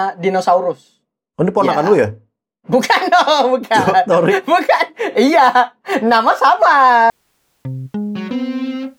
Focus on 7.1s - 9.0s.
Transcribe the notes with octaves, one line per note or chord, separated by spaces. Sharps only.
C3
G#3
F#3
B3 C4